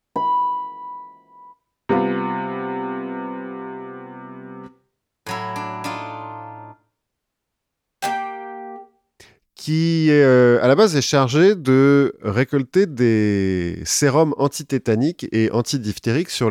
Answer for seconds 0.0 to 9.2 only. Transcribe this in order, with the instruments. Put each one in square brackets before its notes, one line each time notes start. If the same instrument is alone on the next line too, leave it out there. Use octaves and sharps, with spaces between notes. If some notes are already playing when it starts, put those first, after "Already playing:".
[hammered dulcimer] B5
[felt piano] C3 G3 B3 F4
[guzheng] A2 F#3 E4
D4
D4 D#4 F4
[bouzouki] A#3 G4 G5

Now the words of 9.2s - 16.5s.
qui, euh, à la base, est chargé de récolter des sérums antitétaniques et antidiphtériques sur